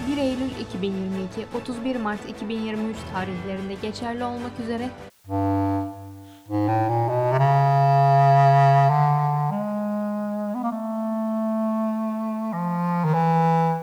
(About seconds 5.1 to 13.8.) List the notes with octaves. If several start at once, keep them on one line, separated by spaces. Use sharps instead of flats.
G2
G#2
A2
A#2
B2
C3
C#3
D3
G#3
B3
A#3
A3
F3
D#3
E3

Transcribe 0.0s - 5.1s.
1 Eylül 2022 31 Mart 2023 tarihlerinde geçerli olmak üzere